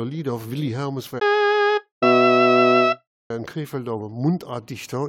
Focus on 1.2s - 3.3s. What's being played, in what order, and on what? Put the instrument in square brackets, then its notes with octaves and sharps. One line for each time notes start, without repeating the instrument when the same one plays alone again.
[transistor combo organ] G#4
[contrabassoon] B2 [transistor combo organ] E5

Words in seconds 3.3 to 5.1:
ja ein Krefelder Mundartdichter.